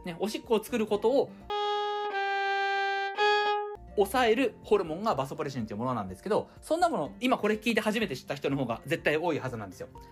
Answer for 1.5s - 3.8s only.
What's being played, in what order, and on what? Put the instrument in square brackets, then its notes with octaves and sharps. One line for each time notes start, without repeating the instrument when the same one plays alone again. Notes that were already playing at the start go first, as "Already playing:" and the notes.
Already playing: [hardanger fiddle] G#4
G4
G#4